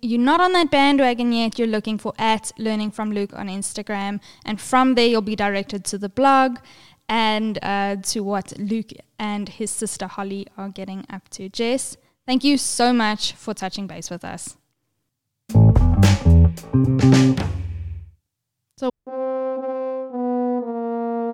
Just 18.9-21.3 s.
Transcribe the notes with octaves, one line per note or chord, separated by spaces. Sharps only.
C4
C4
B3
A#3